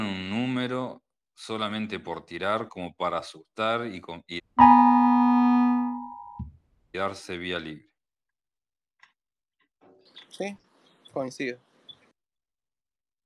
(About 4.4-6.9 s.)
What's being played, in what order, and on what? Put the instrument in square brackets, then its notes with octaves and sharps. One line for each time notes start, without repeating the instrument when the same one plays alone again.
[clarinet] B3 [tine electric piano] G#5 A#5 B5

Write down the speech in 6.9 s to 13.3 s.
darse vía libre. Sí, coincido.